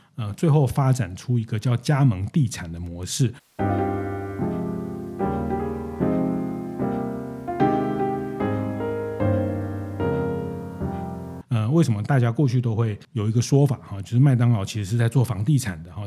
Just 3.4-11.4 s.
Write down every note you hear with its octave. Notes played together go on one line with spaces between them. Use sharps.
G2 G3 C4 D#4 G4
F4
G4
C3 F3 G#3
D#2 C#3 G3 A#3 G4
G4
G#4
C3 F3 G#3 C4 D#4
C3 G3 A#3
F4
C3 D#3 G#3 G4
G4
G#2 G3 C4 G#4
A#4
G2 D#3 A#3 C#4 C5
F2 C#3 G#3 A#4
F2 C3 G3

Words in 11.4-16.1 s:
呃，为什么大家过去都会有一个说法哈，就是麦当劳其实是在做房地产的哈。